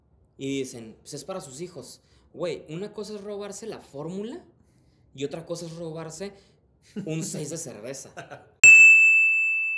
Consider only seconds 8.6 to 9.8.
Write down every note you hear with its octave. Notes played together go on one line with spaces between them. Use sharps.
E7